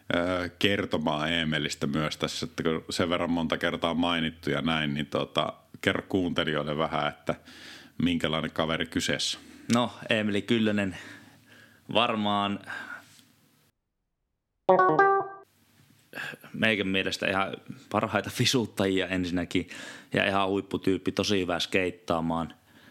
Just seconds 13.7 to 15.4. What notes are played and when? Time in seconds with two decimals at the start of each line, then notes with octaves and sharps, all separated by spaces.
14.69 F#3
14.79 F#4
14.89 D#3
14.99 G4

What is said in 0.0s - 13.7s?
kertomaan Eemelistä myös tässä, että kun sen verran monta kertaa mainittu ja näin, niin tota, kerro kuuntelijoille vähän, että minkälainen kaveri kyseessä. No, Emeli Kyllönen varmaan